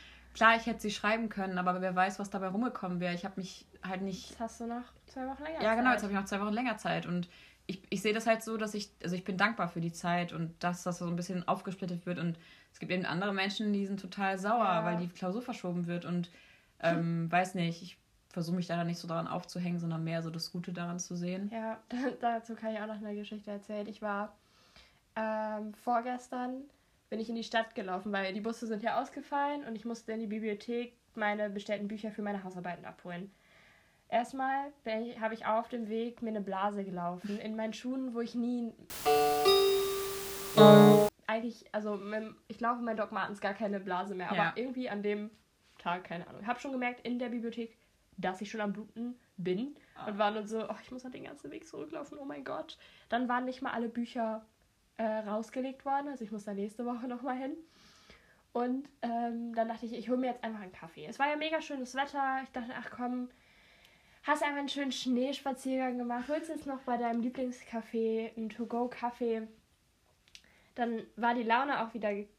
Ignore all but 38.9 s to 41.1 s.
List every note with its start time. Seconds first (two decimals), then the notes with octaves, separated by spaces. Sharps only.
39.06 D3
39.45 G4 D#6
40.58 D3 G#3 A3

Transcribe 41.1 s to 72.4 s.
eigentlich, also ich laufe in meinen Doc Martens gar keine Blase mehr, aber Ja. irgendwie an dem Tag, keine Ahnung. Ich habe schon gemerkt in der Bibliothek, dass ich schon am Bluten bin Ah. und war dann so, oh, ich muss noch den ganzen Weg zurücklaufen, oh mein Gott. Dann waren nicht mal alle Bücher äh, rausgelegt worden, also ich muss da nächste Woche nochmal hin. Und ähm, dann dachte ich, ich hole mir jetzt einfach einen Kaffee. Es war ja mega schönes Wetter. Ich dachte, ach komm, hast einfach einen schönen Schneespaziergang gemacht. Holst jetzt noch bei deinem Lieblingscafé einen To-Go-Kaffee. Dann war die Laune auch wieder,